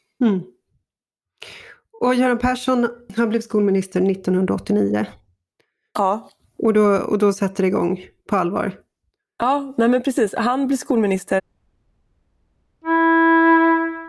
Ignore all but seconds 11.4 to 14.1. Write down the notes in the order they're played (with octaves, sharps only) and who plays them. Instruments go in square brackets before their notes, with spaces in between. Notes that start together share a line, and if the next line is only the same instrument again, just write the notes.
[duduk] E4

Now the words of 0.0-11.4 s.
Mm. Och Göran Persson, han blev skolminister 1989. Ja. Och då, och då sätter det igång på allvar. Ja, nej men precis. Han blir skolminister.